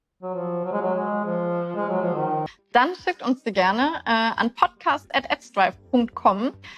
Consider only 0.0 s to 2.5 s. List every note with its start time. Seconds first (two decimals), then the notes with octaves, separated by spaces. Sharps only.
0.23 F#3
0.34 F3
0.64 F#3
0.72 G#3
0.81 F#3
0.94 G#3
1.24 F3
1.76 G#3
1.89 F#3
2.02 F3
2.14 D#3